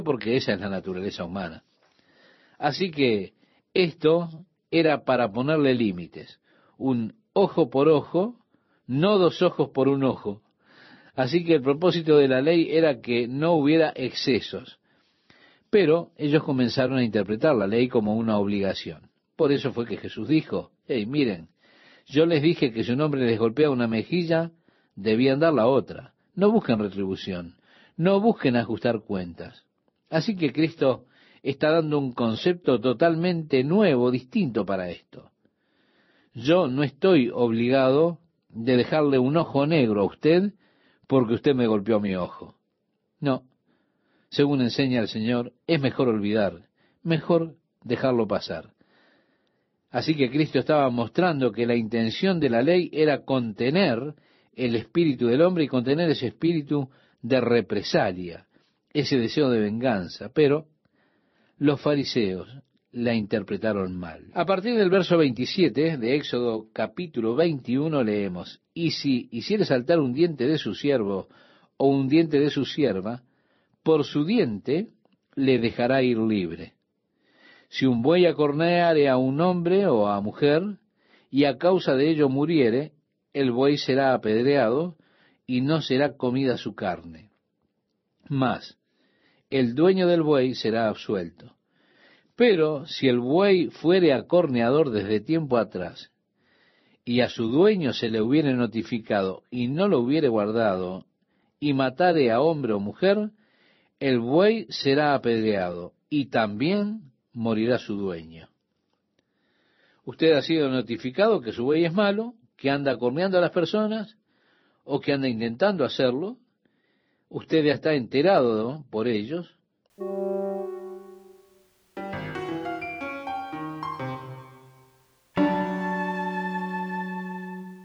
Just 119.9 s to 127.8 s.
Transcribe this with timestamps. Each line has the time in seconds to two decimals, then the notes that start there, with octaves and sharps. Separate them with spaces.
120.00 G3 F#4
121.97 G3
122.13 G#1
122.35 F#4
122.48 E3
122.65 F5
122.82 D7
123.01 C#4
123.27 G5
123.52 D#3
123.83 C6
123.99 C3
125.37 F#3 G3 D4 A5